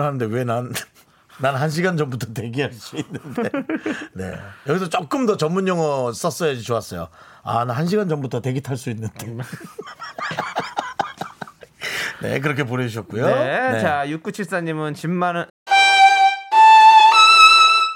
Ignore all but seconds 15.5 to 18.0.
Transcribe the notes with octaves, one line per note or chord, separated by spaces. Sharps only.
G5
A5
E6